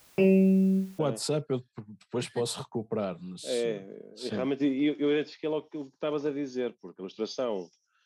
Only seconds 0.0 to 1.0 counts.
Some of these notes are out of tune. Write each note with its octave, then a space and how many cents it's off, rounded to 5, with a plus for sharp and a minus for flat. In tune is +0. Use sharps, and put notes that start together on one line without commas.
G3 -45